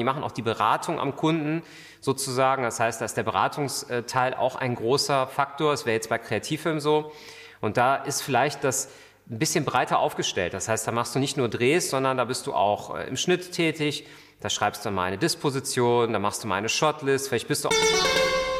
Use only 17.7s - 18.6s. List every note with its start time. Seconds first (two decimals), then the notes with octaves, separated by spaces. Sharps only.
17.71 A4
17.82 A4
17.93 F#4
18.05 C5
18.16 C5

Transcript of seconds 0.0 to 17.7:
machen auch die Beratung am Kunden sozusagen. Das heißt, da ist der Beratungsteil auch ein großer Faktor. Es wäre jetzt bei Kreativfilm so. Und da ist vielleicht das ein bisschen breiter aufgestellt. Das heißt, da machst du nicht nur Drehs, sondern da bist du auch äh, im Schnitt tätig. Da schreibst du mal eine Disposition, da machst du mal eine Shotlist, vielleicht bist du